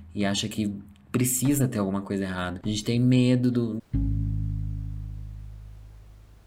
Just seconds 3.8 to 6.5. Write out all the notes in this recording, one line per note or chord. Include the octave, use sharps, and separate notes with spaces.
G#1 C#4